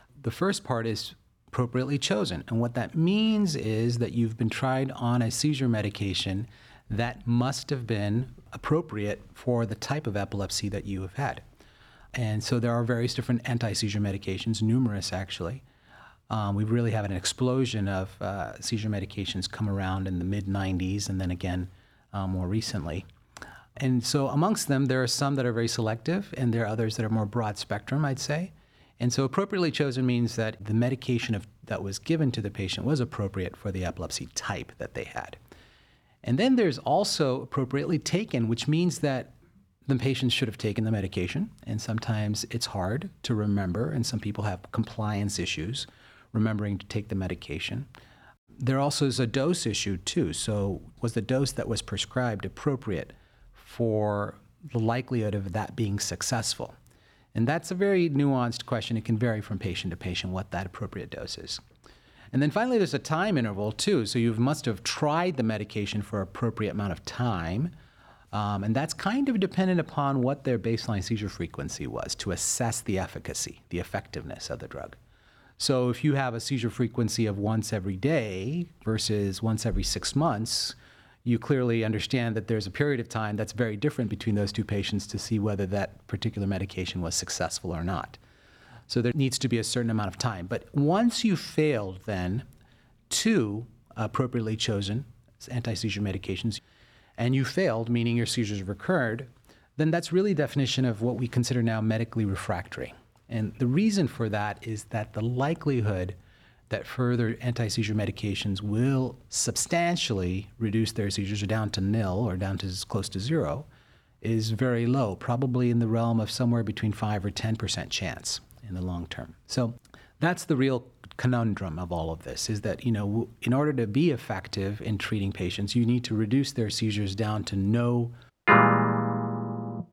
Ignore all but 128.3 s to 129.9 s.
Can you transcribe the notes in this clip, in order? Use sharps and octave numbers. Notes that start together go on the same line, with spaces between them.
A#2 E3 G3 G#3 F4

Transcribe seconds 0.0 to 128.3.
the first part is appropriately chosen. And what that means is that you've been tried on a seizure medication that must have been appropriate for the type of epilepsy that you have had. And so there are various different anti seizure medications, numerous actually. Um, we really have an explosion of uh, seizure medications come around in the mid 90s and then again uh, more recently. And so, amongst them, there are some that are very selective, and there are others that are more broad spectrum, I'd say. And so, appropriately chosen means that the medication of, that was given to the patient was appropriate for the epilepsy type that they had. And then there's also appropriately taken, which means that the patient should have taken the medication. And sometimes it's hard to remember, and some people have compliance issues remembering to take the medication. There also is a dose issue, too. So, was the dose that was prescribed appropriate for the likelihood of that being successful? And that's a very nuanced question. It can vary from patient to patient what that appropriate dose is. And then finally, there's a time interval, too. So, you must have tried the medication for appropriate amount of time. Um, and that's kind of dependent upon what their baseline seizure frequency was to assess the efficacy, the effectiveness of the drug. So if you have a seizure frequency of once every day versus once every six months, you clearly understand that there's a period of time that's very different between those two patients to see whether that particular medication was successful or not. So there needs to be a certain amount of time. But once you've failed, then, two appropriately chosen anti seizure medications, and you failed, meaning your seizures recurred, then that's really definition of what we consider now medically refractory. And the reason for that is that the likelihood that further anti seizure medications will substantially reduce their seizures down to nil or down to close to zero is very low, probably in the realm of somewhere between 5 or 10% chance in the long term. So that's the real conundrum of all of this is that you know in order to be effective in treating patients you need to reduce their seizures down to no